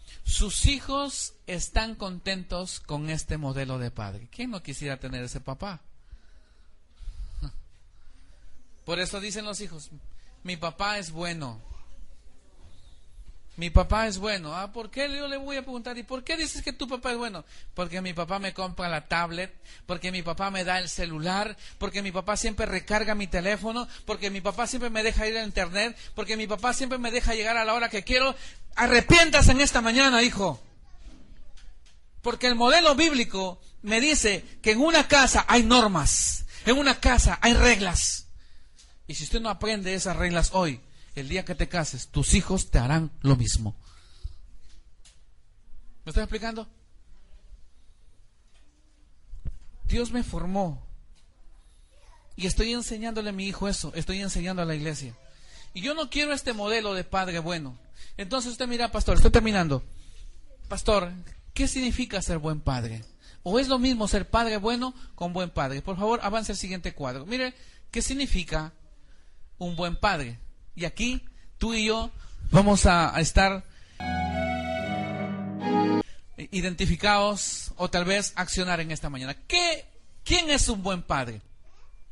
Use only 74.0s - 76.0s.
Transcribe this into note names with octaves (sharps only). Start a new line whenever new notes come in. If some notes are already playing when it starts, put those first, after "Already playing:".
Already playing: E2 B2 F#3 F#5 G#5
E5 F#5
G#2 D#3 G3
A2 F#3 B3 D#4 G#4 A#4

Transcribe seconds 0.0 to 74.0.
Sus hijos están contentos con este modelo de padre. ¿Quién no quisiera tener ese papá? Por eso dicen los hijos, mi papá es bueno, mi papá es bueno. Ah, ¿por qué yo le voy a preguntar? ¿Y por qué dices que tu papá es bueno? Porque mi papá me compra la tablet, porque mi papá me da el celular, porque mi papá siempre recarga mi teléfono, porque mi papá siempre me deja ir a internet, porque mi papá siempre me deja llegar a la hora que quiero. Arrepientas en esta mañana, hijo. Porque el modelo bíblico me dice que en una casa hay normas, en una casa hay reglas. Y si usted no aprende esas reglas hoy, el día que te cases, tus hijos te harán lo mismo. ¿Me estoy explicando? Dios me formó. Y estoy enseñándole a mi hijo eso, estoy enseñando a la iglesia. Y yo no quiero este modelo de padre bueno. Entonces usted mira, pastor, estoy terminando. Pastor, ¿qué significa ser buen padre? ¿O es lo mismo ser padre bueno con buen padre? Por favor, avance el siguiente cuadro. Mire, ¿qué significa un buen padre? Y aquí tú y yo vamos a, estar